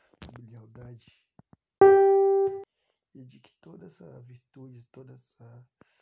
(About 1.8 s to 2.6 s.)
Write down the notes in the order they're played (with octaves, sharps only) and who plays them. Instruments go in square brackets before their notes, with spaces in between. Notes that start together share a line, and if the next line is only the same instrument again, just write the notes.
[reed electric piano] G4